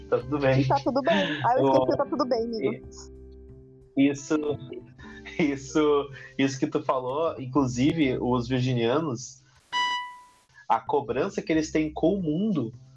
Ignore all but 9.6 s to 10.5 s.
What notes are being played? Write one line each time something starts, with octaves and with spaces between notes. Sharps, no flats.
B5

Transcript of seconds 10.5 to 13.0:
a cobrança que eles têm com o mundo